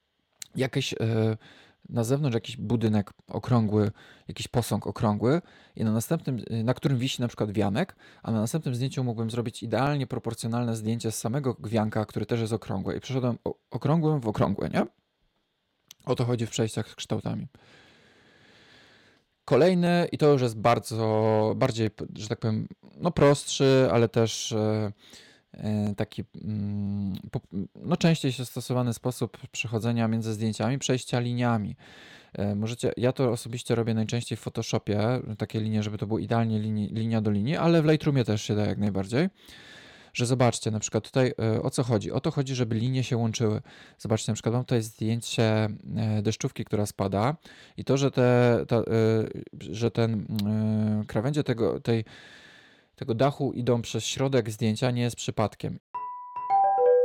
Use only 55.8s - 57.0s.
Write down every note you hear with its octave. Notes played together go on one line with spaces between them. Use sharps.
B5
B5
G5
D5
B4
D5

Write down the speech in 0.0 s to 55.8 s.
Jakieś e, na zewnątrz jakiś budynek okrągły, jakiś posąg okrągły i na następnym, na którym wisi na przykład wianek, a na następnym zdjęciu mógłbym zrobić idealnie proporcjonalne zdjęcie z samego gwianka, który też jest okrągły i przeszedłem okrągłym w okrągłe, nie? O to chodzi w przejściach z kształtami. Kolejny, i to już jest bardzo, bardziej, że tak powiem, no prostszy, ale też e, E, taki mm, no, częściej się stosowany sposób przechodzenia między zdjęciami, przejścia liniami. E, możecie, ja to osobiście robię najczęściej w Photoshopie, takie linie, żeby to było idealnie linia do linii, ale w Lightroomie też się da jak najbardziej. Że zobaczcie, na przykład tutaj e, o co chodzi? O to chodzi, żeby linie się łączyły. Zobaczcie, na przykład mam tutaj zdjęcie deszczówki, która spada i to, że, te, ta, że ten krawędzie tego, tej tego dachu idą przez środek zdjęcia nie jest przypadkiem.